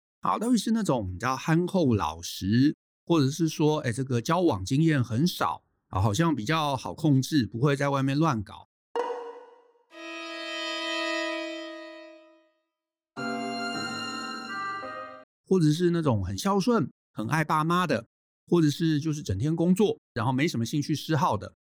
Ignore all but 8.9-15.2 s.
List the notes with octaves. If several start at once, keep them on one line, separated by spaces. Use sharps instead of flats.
A#4 B4
E4 D#5
C3 A#3 C#4 B4 F5 F6
A2 D#3 G#3 C4
G4
C4 D#5